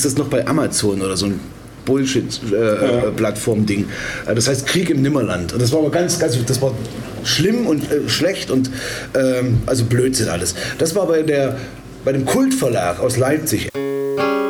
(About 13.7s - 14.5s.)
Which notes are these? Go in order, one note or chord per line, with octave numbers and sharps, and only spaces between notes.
C#3
G3 C#4 G#4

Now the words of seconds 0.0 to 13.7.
das noch bei Amazon oder so ein Bullshit-Plattform-Ding. Äh, das heißt Krieg im Nimmerland. Und das war aber ganz, ganz, das war schlimm und äh, schlecht und ähm, also Blödsinn alles. Das war bei der bei dem Kultverlag aus Leipzig,